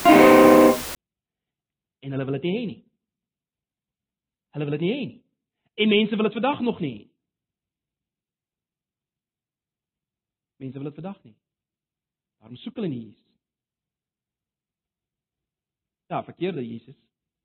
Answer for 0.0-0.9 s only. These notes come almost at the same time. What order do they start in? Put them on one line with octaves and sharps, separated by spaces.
F4 D#4 G4 B3 C5